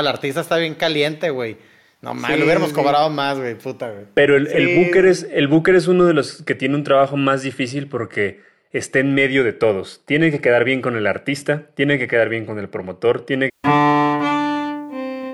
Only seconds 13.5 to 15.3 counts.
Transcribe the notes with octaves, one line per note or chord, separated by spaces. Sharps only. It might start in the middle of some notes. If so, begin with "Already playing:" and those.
D3
D4
C4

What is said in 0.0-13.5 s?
el artista está bien caliente, güey. No mames, lo hubiéramos cobrado más, güey, puta, güey. Pero el, el, booker es, el booker es uno de los que tiene un trabajo más difícil porque está en medio de todos. Tiene que quedar bien con el artista, tiene que quedar bien con el promotor, tiene